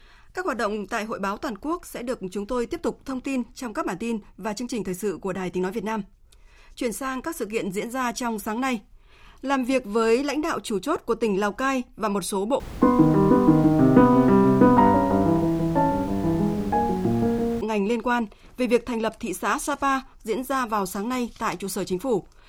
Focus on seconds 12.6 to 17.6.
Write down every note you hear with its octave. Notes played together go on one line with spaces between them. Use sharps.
B3 C6
D#3
G3
B3
D#3
D#3
C3
B3
C3
G3
C3
B3
G2 A#5
C#4
G2
E3
E3
E3
C#4 A5
G2
G2
E3
G#3
G2
A#3 G#5
F#3
A#2
A#3
A#3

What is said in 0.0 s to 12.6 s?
Các hoạt động tại Hội báo Toàn quốc sẽ được chúng tôi tiếp tục thông tin trong các bản tin và chương trình thời sự của Đài Tiếng Nói Việt Nam. Chuyển sang các sự kiện diễn ra trong sáng nay– làm việc với lãnh đạo chủ chốt của tỉnh Lào Cai và một số bộ